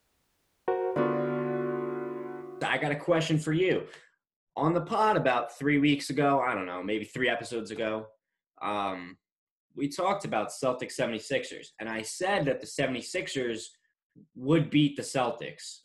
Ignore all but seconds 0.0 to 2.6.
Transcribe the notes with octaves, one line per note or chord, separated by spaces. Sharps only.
F#4 A#4 C5
D3 B3 F4 F#4 D5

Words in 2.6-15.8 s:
I got a question for you. On the pod about three weeks ago, I don't know, maybe three episodes ago, um, we talked about Celtics 76ers. And I said that the 76ers would beat the Celtics.